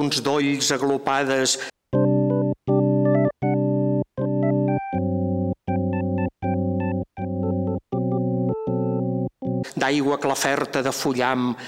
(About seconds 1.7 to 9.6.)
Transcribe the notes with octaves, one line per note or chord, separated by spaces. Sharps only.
C3 G3 D4 C5
B4
C3 G3 D4 G4
D5
E5
D5
C3 G3 D4 F#5
C3 G3 D4 C5
E5
G5
G2 F#3 C4
G2 F#3 C4 G5
A5
A5
G2 F#3 C4 G5
A5
G2 F#3 C4 G5
A4
A4
B2 F#3 C4 G4
G4
A4
B2 F#3 C4
B2 F#3 C4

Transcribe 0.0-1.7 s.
uns dolls aglopades